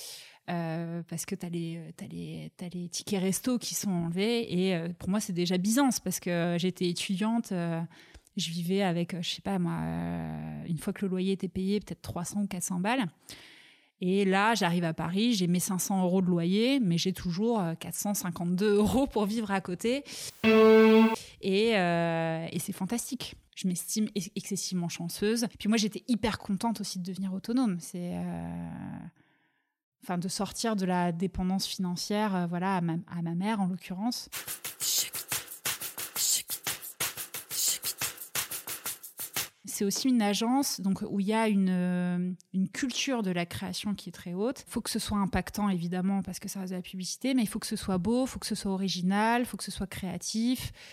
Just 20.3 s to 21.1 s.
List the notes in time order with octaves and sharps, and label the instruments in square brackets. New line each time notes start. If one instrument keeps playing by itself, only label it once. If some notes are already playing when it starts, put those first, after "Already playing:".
[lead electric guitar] A3